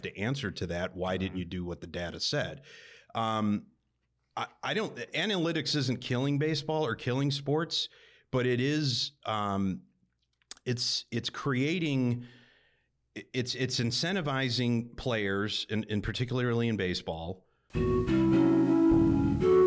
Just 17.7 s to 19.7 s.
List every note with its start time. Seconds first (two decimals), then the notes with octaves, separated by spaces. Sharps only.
17.75 G#1 E2 A#2 F#4
18.07 C2 G3 E4
18.32 C3 F#3 C#4
18.65 E4
18.91 D#1 C#2 G#2
19.41 F2 F#4 A4